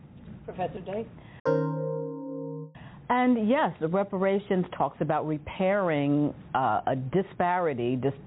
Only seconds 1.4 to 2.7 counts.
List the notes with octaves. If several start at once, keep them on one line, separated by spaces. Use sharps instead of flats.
D#3 C#4 A#4 C5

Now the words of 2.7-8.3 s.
And yes, the reparations talks about repairing uh, a disparity, dis-